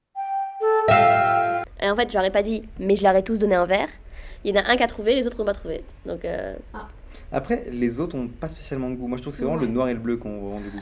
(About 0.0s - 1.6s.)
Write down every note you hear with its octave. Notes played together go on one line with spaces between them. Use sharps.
G5
A4
F4 E5 G5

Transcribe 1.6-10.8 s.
Et en fait, je leur ai pas dit, mais je leur ai tous donné un vert. Il y en a un qui a trouvé, les autres n'ont pas trouvé. Donc, euh, Après, les autres ont pas spécialement de goût. Moi, je trouve que c'est vraiment le noir et le bleu qui ont vraiment du goût.